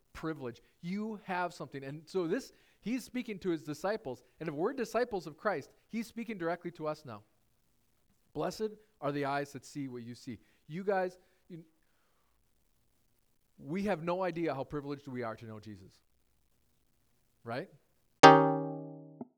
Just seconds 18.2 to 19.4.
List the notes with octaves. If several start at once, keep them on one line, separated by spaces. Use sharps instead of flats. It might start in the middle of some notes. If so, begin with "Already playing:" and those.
D#3 C#4 D#4 G4